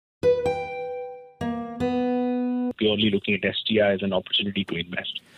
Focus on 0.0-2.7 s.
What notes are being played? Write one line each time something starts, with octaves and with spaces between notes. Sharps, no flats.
B4
G5
A#3
B3